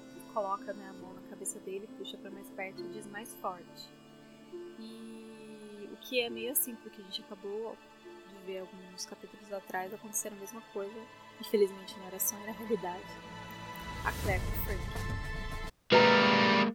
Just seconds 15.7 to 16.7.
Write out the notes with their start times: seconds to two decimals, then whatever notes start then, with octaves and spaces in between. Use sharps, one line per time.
15.92 G3 G#3 A#3 A#4 B4 A#5